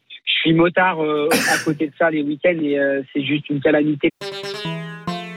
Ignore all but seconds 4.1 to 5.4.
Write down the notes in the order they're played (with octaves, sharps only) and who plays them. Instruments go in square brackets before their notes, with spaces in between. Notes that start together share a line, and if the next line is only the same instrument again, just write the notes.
[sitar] G3
G3
G3
G#3
[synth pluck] E3
[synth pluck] F3 [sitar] A3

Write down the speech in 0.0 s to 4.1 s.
Je suis motard euh, à côté de ça les week-ends et euh, c'est juste une calamité